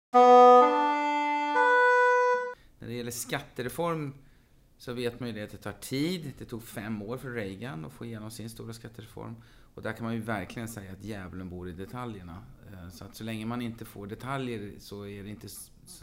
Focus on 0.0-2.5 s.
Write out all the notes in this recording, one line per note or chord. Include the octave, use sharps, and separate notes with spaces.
B3
D4
B4